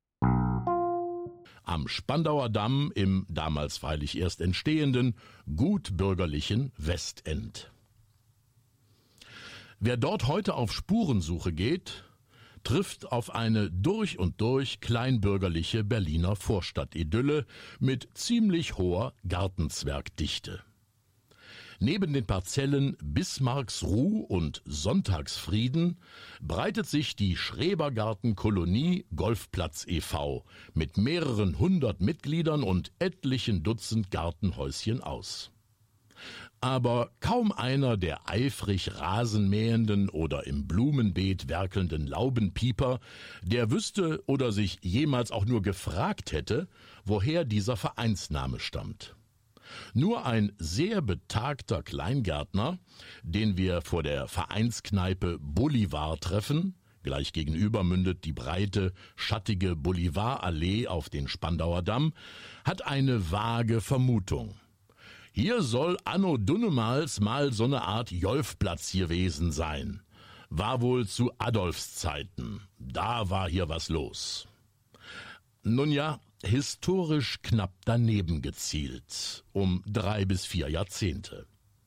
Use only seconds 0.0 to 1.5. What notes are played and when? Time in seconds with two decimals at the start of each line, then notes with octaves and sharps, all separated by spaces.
0.22 B1
0.67 F4